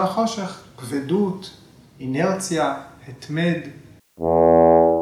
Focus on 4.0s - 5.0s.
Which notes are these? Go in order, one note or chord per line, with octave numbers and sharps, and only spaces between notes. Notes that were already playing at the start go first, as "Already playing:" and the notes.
E2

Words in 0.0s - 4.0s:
החושך, כבדות, אינרציה, התמד,